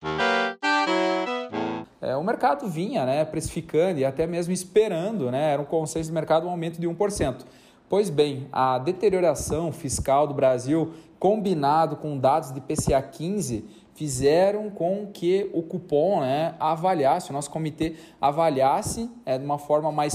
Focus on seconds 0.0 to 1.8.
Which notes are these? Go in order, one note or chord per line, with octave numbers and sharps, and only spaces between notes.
D#2
F#3 A#3 G4 B4
D4 G4
F#3 E4
B3 E5
E2 A2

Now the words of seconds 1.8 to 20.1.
é, o mercado vinha né, precificando e até mesmo esperando, né, era um consenso de mercado um aumento de 1%. Pois bem, a deterioração fiscal do Brasil, combinado com dados de PCA 15, fizeram com que o cupom né, avaliasse, o nosso comitê avaliasse é, de uma forma mais